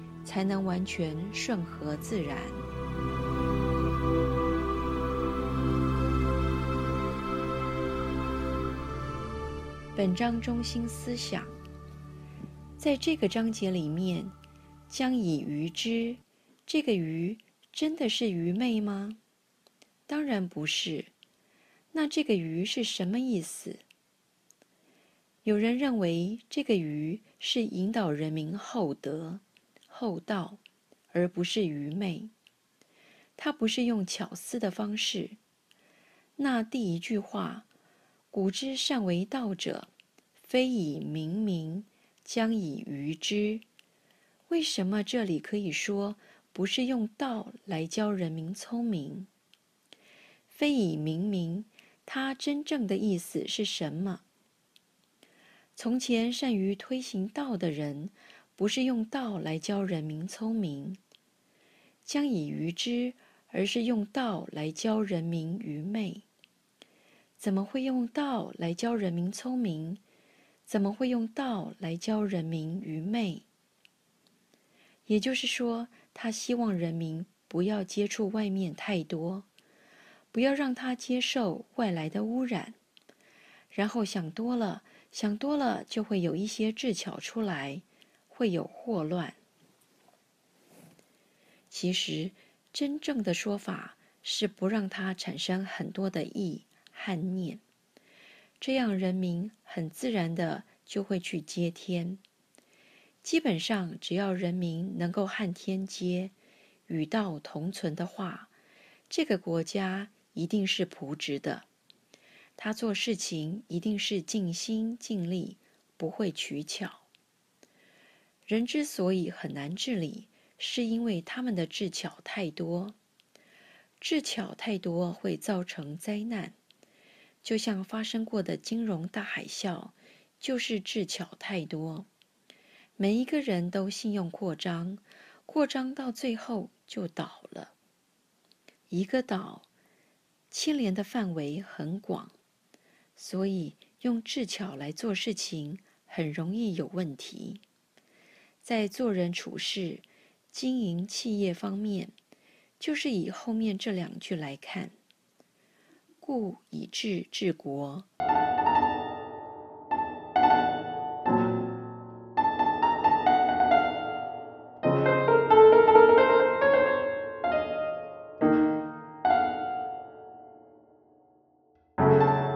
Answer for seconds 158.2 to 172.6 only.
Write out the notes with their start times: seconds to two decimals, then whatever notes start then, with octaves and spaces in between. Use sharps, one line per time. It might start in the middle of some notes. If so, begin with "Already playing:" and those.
Already playing: F5 F#5
158.29 A5
158.35 F#5
158.58 A5
158.66 A#5
158.75 A5
159.91 A5
160.36 F#5
160.43 A5
160.50 F#5
161.25 A#2 F#3 C4 A5
162.37 A5
162.59 A5
162.82 A#5
163.04 A5
163.26 F#5
163.49 F#5
163.60 F#5
163.71 F5
164.83 C#3 F3 C4 D#5
165.06 C5
165.28 A#4
165.50 A4
165.72 A#4
165.88 A4
165.95 A#4
166.09 A#4
166.18 C5
166.29 A#4
166.40 C5
166.61 C#5
166.73 C5
166.86 C#5
167.44 F5
167.52 D#5
168.41 D#3 A#3 D#4
169.25 F#5
169.30 F5
171.98 F#2 C#3 A3
172.20 A5